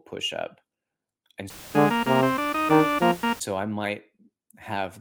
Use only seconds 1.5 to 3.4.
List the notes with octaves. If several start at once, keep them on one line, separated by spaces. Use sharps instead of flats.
D3 G#3
A#3
C3 A#3
C4
D4
D#4
D#3 D4
F3 A#3
A#3